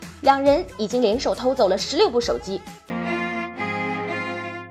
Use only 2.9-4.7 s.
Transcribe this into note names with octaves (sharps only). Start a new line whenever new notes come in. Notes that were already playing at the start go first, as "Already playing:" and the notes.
Already playing: F2 F3 A#3
F4
G#2 F3 C4 G#4
F4